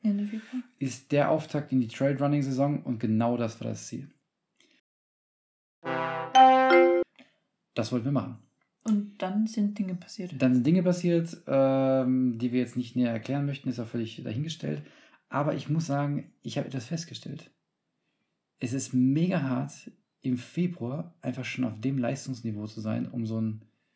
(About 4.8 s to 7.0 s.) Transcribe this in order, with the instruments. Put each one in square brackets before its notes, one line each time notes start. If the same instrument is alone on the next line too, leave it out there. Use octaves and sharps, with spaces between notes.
[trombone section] C3 E3
[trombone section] C4 [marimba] G5
[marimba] F4 C5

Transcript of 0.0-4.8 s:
Ende Februar. Ist der Auftakt in die Trailrunning-Saison und genau das war das Ziel.